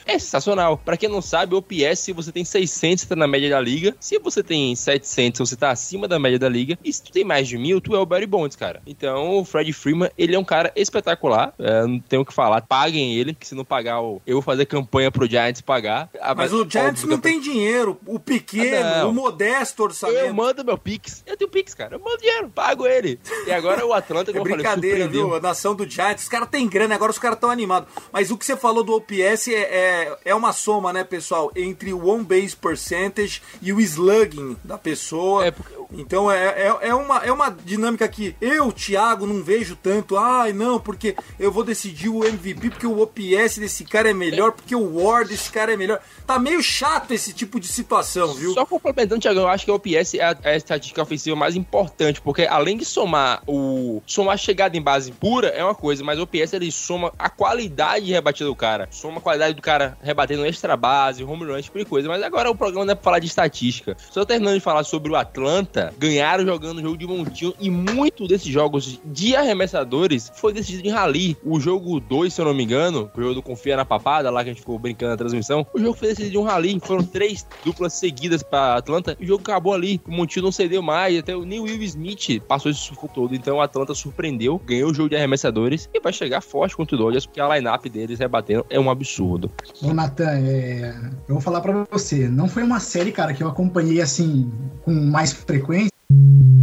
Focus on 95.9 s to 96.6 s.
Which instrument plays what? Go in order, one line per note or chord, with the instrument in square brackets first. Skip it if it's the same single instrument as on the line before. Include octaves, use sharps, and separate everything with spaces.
[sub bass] C#3
C3